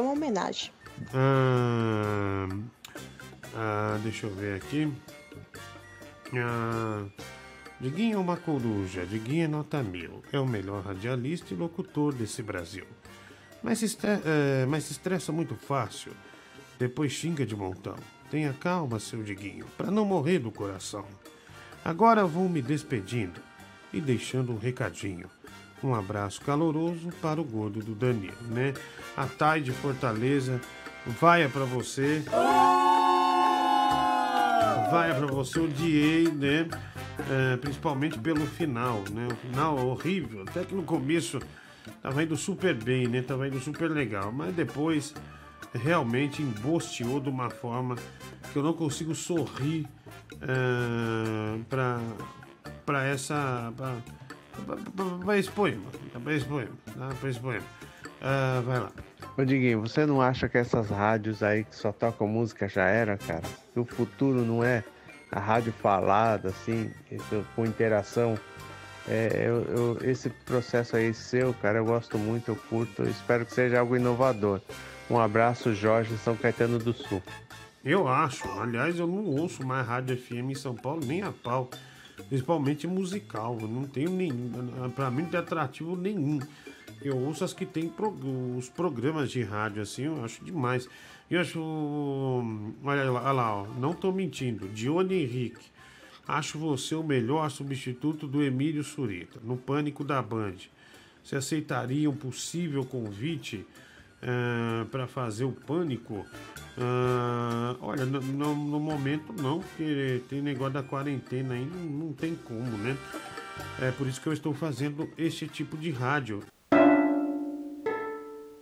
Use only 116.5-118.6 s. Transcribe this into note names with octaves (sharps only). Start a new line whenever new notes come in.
C#4 D4 F4 E5
A4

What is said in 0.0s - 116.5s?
é uma homenagem. Ah, ah, deixa eu ver aqui. Ah, Diguinho é uma coruja, Diguinho é nota mil. É o melhor radialista e locutor desse Brasil. Mas se, estre- eh, mas se estressa muito fácil. Depois xinga de montão. Tenha calma, seu Diguinho, para não morrer do coração. Agora vou me despedindo e deixando um recadinho. Um abraço caloroso para o gordo do Danilo, né? A Thay de Fortaleza, vai para você. Vai para você, odiei, né? É, principalmente pelo final, né? O final horrível. Até que no começo tava indo super bem, né? Tava indo super legal. Mas depois realmente embosteou de uma forma que eu não consigo sorrir é, para para essa pra esse poema, para esse poema, tá? Pra esse poema. Ah, vai lá. Ô Diguinho, você não acha que essas rádios aí que só tocam música já era, cara? Que o futuro não é a rádio falada, assim, com interação? É, eu, eu- esse processo aí seu, cara, eu gosto muito, eu curto, eu espero que seja algo inovador. Um abraço, Jorge, São Caetano do Sul. Eu acho. Aliás, eu não ouço mais rádio FM em São Paulo nem a pau. Principalmente musical. Eu não tenho nenhum. Pra mim não tem atrativo nenhum. Eu ouço as que tem pro- os programas de rádio, assim, eu acho demais. Eu acho. Olha lá, olha lá ó. Não tô mentindo. Dione Henrique. Acho você o melhor substituto do Emílio Surita, no Pânico da Band. Você aceitaria um possível convite para fazer o Pânico? Ah, olha, no, no- no momento não, porque tem negócio da quarentena aí, não, não tem como, né? É por isso que eu estou fazendo este tipo de rádio.